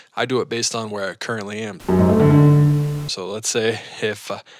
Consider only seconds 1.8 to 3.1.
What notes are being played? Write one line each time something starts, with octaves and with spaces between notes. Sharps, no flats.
F#2
G#2
A3
D3
D3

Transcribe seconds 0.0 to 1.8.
I do it based on where I currently am.